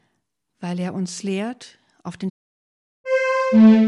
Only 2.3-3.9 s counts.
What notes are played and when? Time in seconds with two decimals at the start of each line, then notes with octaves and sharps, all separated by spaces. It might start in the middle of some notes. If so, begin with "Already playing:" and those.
3.04 C5
3.51 A3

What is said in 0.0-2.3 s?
weil er uns lehrt, auf den